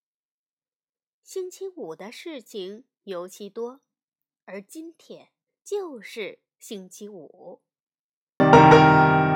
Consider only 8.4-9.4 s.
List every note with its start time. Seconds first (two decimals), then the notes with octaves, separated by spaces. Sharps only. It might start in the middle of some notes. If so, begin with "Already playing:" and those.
Already playing: C3 D#3 G3 D5
8.53 C3 D#3 G3 A#4 A#5
8.71 A#4 A#5